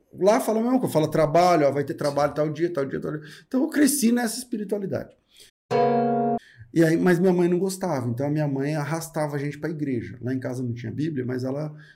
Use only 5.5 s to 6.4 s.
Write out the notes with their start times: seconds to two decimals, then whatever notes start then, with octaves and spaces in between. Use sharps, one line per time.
5.71 C#3 A#3 B3